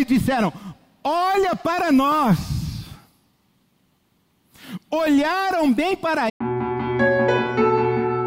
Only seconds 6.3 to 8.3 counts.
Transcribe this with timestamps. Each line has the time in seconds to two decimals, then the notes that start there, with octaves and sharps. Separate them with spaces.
6.40 B2
6.60 B2
6.79 B2
6.99 B2 C#5
7.19 B2
7.28 B4
7.38 B2
7.57 B2 A4
7.78 B2
7.97 B2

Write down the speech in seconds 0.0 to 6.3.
disseram: Olha para nós. Olharam bem para